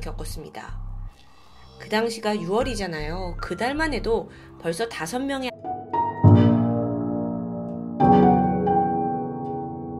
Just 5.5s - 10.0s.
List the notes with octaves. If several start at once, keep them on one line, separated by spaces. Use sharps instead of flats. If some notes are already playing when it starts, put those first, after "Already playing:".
Already playing: E5
F#5
A#5
A#1 A#2 A#3
E2 C#3 F#3 B3 G5
F#5
G5